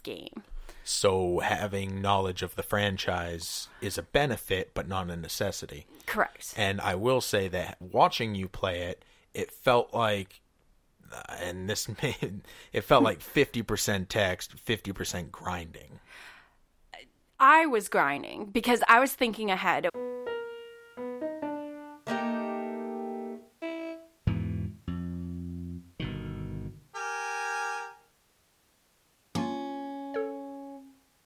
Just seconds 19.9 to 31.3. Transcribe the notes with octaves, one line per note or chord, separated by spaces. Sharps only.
B3
A#4
B3
D#4
D4
A3 A#3 D#4 G4
E4
E2 G#2 B2 E3
F2
G1 B2 D#3
G4 A#4 G#5
A#3 C#4 D4 F4
A4 C#5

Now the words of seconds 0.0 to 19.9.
game. So having knowledge of the franchise is a benefit, but not a necessity. Correct. And I will say that watching you play it, it felt like, and this made, it felt like 50% text, 50% grinding. I was grinding because I was thinking ahead.